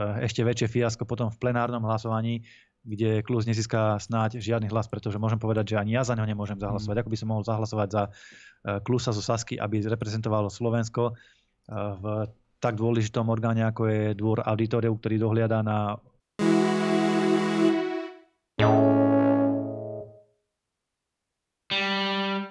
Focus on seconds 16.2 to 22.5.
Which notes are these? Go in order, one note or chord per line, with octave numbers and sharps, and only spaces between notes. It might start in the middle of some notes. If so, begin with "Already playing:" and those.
E3 G#3 E4 F#4
A2 C#4 G#4 D#5
G3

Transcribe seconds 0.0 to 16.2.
ešte väčšie fiasko potom v plenárnom hlasovaní, kde Klus nezíska snáď žiadny hlas, pretože môžem povedať, že ani ja za neho nemôžem zahlasovať. Mm. Ako by som mohol zahlasovať za e, Klusa zo Sasky, aby reprezentovalo Slovensko v tak dôležitom orgáne, ako je dvor auditorov, ktorý dohliada na